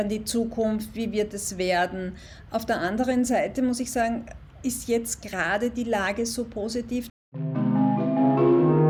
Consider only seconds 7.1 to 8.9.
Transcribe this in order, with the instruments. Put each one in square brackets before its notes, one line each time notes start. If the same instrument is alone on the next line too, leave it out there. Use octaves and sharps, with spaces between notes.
[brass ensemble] C3 [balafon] D#3
[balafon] G#3 B3 D#4
C4
E4 G4 B4 E5
[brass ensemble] C#3 [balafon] C4
[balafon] F4 G#4 B4
[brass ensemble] D#3 [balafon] B3